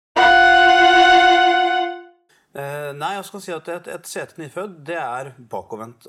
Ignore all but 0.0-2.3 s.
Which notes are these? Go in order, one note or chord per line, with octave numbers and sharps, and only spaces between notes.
F4 F#5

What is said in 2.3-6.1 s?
Uh, nei, jeg skal si at et, et sete til nyfødt det er bakovervendt.